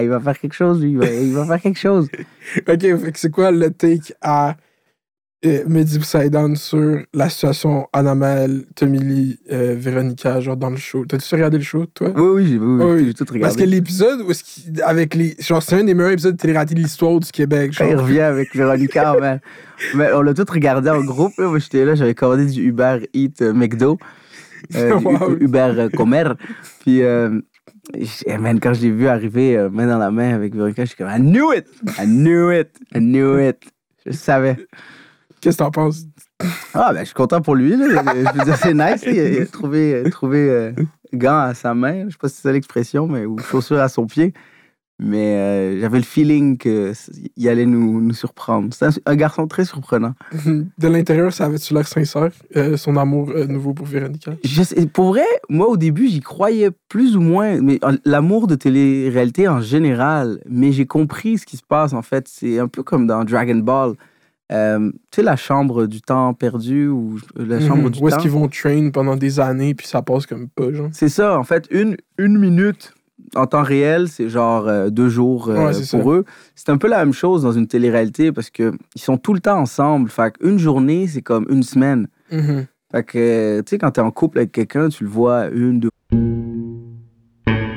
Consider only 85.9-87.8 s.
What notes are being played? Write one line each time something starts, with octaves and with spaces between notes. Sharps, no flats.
A#2
A2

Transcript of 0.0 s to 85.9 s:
il va faire quelque chose, lui, il va, il va faire quelque chose. Ok, fait que c'est quoi le take à euh, Mehdi Poseidon sur la situation Annabelle, Tommy Lee, euh, Véronica, genre dans le show? T'as-tu regardé le show, toi? Oui, oui, j'ai oui, oui, tout regardé. Parce que l'épisode où avec les. Genre, c'est un des meilleurs épisodes de télé-réalité de l'histoire du Québec. Quand il Genre. revient avec Véronica, mais, mais on l'a tout regardé en groupe. Là. Moi, j'étais là, j'avais commandé du Uber Eat euh, McDo, euh, Wow. Uber euh, Comer. Puis, eh, man, quand je l'ai vu arriver euh, main dans la main avec Véronica, je suis comme, I knew it! I knew it! I knew it! Je savais. Qu'est-ce que t'en penses? Ah, ben, je suis content pour lui. Là. Je veux dire, c'est nice. Il, a, il a trouvé, trouvé euh, gant à sa main. Je sais pas si c'est ça l'expression, mais ou chaussure à son pied. Mais euh, j'avais le feeling qu'il allait nous, nous surprendre. C'est un, un garçon très surprenant. De l'intérieur, ça avait-tu l'air sincère, euh, son amour nouveau pour Véronica? Je sais- pour vrai, moi, au début, j'y croyais plus ou moins. Mais l'amour de télé-réalité en général. Mais j'ai compris ce qui se passe, en fait. C'est un peu comme dans Dragon Ball. Euh, tu sais, la chambre du temps perdu ou la chambre Mhm. du Où est-ce temps? qu'ils vont train pendant des années, puis ça passe comme pas, genre? C'est ça, en fait, une, une minute en temps réel, c'est genre euh, deux jours euh, Ouais, pour eux. C'est un peu la même chose dans une télé-réalité parce que ils sont tout le temps ensemble. Fait une journée, c'est comme une semaine. Mhm. Fait que, tu sais, quand t'es en couple avec quelqu'un, tu le vois une, deux